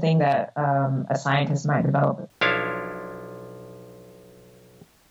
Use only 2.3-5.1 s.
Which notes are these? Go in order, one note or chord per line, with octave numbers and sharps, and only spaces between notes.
B1 F3 D4 E4 C#5 F5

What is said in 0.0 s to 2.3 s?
thing that um, a scientist might develop